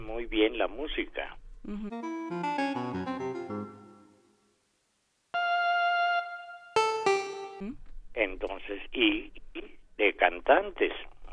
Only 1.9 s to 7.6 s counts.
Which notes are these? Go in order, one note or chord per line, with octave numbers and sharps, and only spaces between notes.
A#3
E4
F3
D4
C#4
B2
F#2
C4
C3
F4
G#2
F5
A4
G4